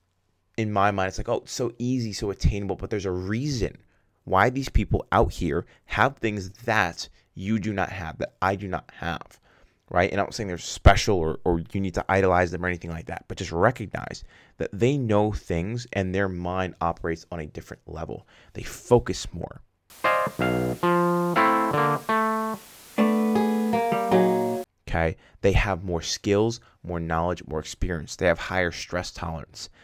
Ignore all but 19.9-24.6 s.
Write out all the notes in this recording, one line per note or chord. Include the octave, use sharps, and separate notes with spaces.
C5 D5 D#5 F5 G#5
B1 F5
F3
A3 C4 E4 A4 F5
D3 A#3
A3
A3 B3 D4
G#4
A#3
G3
A#2 F#3 D#4 G#4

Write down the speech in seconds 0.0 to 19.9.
in my mind, it's like, oh, so easy, so attainable. But there's a reason why these people out here have things that you do not have, that I do not have, right? And I'm not saying they're special or, or you need to idolize them or anything like that, but just recognize that they know things and their mind operates on a different level. They focus more,